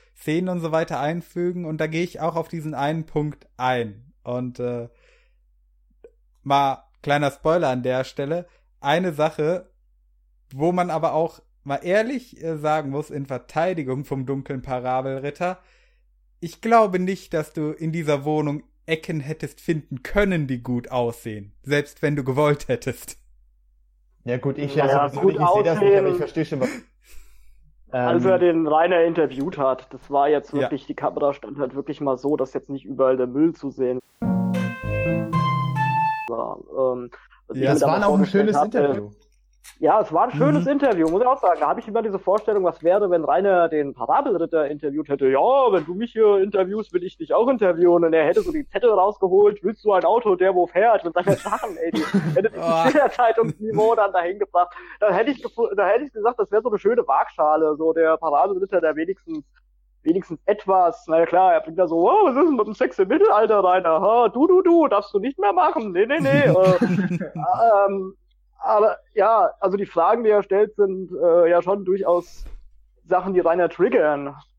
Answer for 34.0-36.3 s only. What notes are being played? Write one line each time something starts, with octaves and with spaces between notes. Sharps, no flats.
A#2 F#3 A#3
C5
G#1
A2 E3
C3 D#3 E3 C6
A5